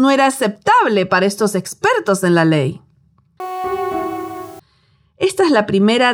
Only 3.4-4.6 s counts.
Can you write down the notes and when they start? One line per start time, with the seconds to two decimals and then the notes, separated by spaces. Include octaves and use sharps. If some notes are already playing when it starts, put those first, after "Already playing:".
Already playing: F#4
3.64 G4
3.91 E4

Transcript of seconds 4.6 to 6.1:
Esta es la primera